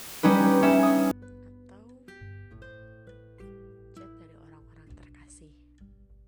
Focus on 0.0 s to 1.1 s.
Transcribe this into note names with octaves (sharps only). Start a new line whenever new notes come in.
G3 C#4 D#4 B4
C#4 E5
D#6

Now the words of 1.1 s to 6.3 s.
atau chat dari orang-orang terkasih.